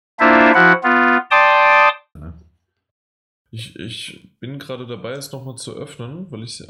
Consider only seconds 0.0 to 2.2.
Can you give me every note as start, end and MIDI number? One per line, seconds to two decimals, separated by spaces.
0.20 0.51 58
0.20 0.51 62
0.20 0.51 64
0.20 0.51 65
0.20 0.51 72
0.20 0.51 76
0.54 0.73 53
0.54 0.73 64
0.54 0.73 66
0.54 0.73 78
0.83 1.17 59
0.83 1.17 65
1.31 1.89 74
1.31 1.89 79
1.31 1.89 81
1.31 1.89 84
1.31 1.89 86
1.31 1.89 87